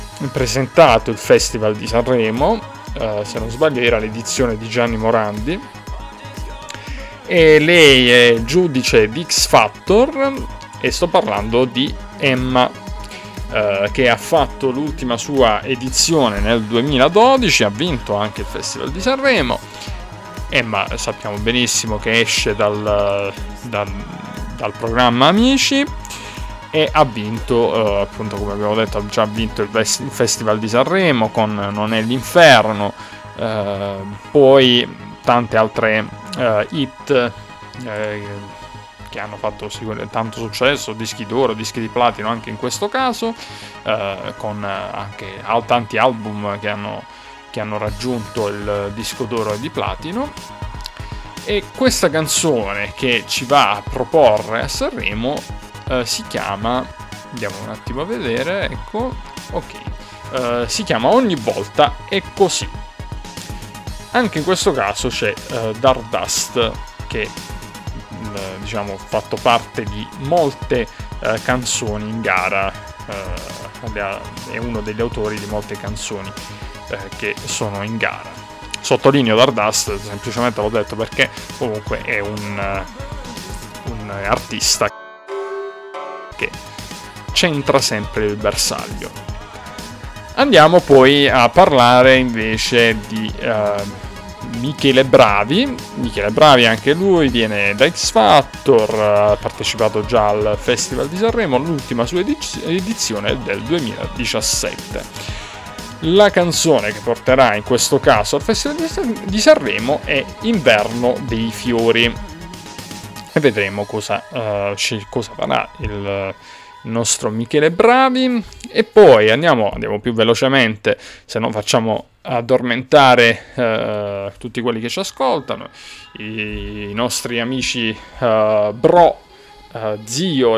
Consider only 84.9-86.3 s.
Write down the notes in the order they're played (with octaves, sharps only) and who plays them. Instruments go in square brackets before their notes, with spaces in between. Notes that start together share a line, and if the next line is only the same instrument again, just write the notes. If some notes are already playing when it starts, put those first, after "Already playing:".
Already playing: [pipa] D3 F#3 A3
[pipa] D3 F#3 A3 [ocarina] G4
[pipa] D3 F#3 A3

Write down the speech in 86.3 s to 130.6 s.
che centra sempre il bersaglio. Andiamo poi a parlare invece di uh, Michele Bravi. Michele Bravi anche lui viene da X Factor, ha partecipato già al Festival di Sanremo, l'ultima sua edizione del 2017. La canzone che porterà in questo caso al Festival di Sanremo è Inverno dei fiori. E vedremo cosa, uh, cosa farà il nostro Michele Bravi. E poi andiamo, andiamo più velocemente, se no facciamo addormentare uh, tutti quelli che ci ascoltano, i, i nostri amici uh, bro uh, zio